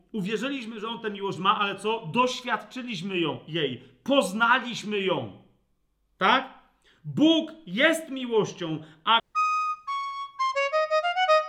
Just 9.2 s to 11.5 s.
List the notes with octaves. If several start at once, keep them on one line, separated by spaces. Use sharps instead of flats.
D#6
C#6
C6
C#5
D#5
D#5
F5
F#5
D#5